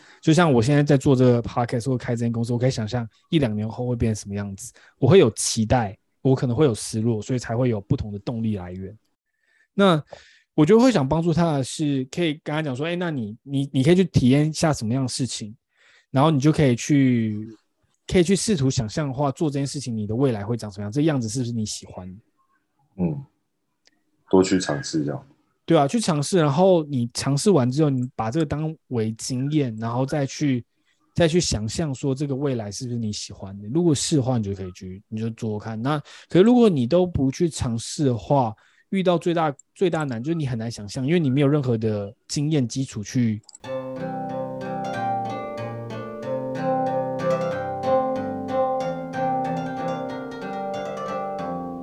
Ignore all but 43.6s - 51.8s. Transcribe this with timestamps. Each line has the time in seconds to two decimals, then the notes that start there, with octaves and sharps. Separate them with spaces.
43.64 C3 A5
43.96 E3 G3
44.29 C3
44.61 E3 G3
44.84 F5
44.93 A#2 G5
45.25 A3 D4
45.57 A#2
45.90 A3 D4
46.22 C3
46.55 E3 G3 C4
46.86 C3
47.19 E3 G3 C4 D5
47.30 E5
47.41 F5
47.51 G2 G5
47.83 D3 A3 C4
48.16 G2
48.48 D3 A3 C4
48.80 E2 F5
49.13 C3 E3 A#3 D4 G5
49.44 E2 A5
49.57 F5
49.66 G5
49.77 C3 E3 A#3 D4
49.88 F5
50.09 D3 A#4
50.31 A#4
50.41 G3 D4
50.53 A#4
50.74 D3 F5
50.85 E5
50.97 D5
51.06 G3 D4 E5
51.39 F2